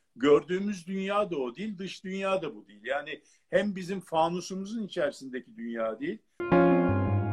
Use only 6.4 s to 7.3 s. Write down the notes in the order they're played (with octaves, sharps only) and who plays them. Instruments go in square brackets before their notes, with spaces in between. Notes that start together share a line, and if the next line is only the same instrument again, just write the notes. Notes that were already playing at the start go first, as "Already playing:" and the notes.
Already playing: [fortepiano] F4
[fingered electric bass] F3 [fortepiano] C#4 F4
[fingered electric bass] C4
G2
G#2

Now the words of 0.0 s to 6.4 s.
Gördüğümüz dünya da o değil, dış dünya da bu değil. Yani hem bizim fanusumuzun içerisindeki dünya değil,